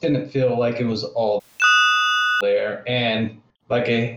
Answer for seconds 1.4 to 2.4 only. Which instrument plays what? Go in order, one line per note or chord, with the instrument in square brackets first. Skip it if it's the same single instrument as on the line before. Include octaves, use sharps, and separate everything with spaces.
[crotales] D#6 F#6 E7